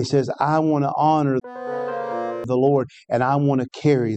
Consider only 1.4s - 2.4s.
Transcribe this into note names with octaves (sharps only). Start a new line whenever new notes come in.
B3 B4
C5
C#3 A4 B4
B4
A#3 A#4 C5
A#2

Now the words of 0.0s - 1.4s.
says, I want to honor